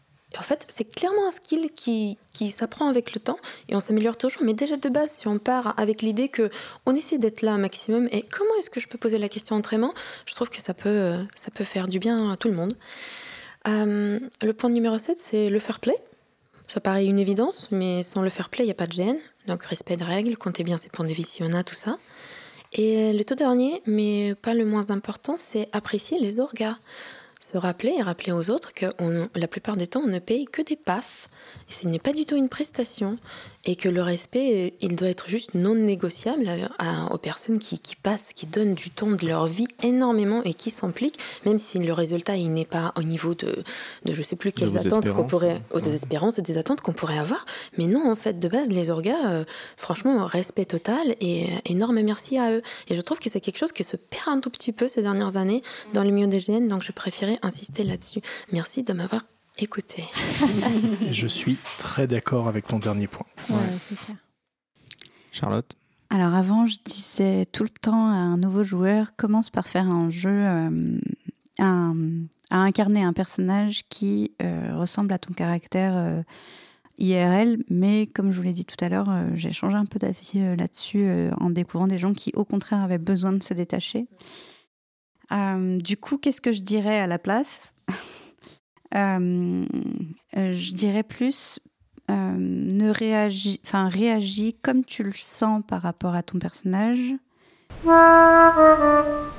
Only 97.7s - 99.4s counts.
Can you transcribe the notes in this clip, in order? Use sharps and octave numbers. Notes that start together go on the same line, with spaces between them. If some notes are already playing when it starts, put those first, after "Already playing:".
E4
D#4
D4